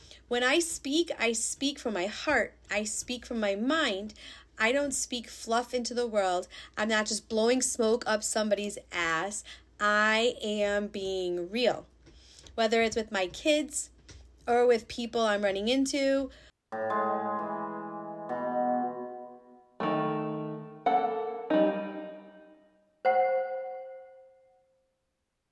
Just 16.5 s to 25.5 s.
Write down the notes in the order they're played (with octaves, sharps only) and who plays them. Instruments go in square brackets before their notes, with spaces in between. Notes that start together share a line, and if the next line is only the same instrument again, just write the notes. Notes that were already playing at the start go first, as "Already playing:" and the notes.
[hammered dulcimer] A2
G#3
E3
B2
[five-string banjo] D#3 G3 A3
A#3 A4 F#5
G3 D#4
[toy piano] C5 F#5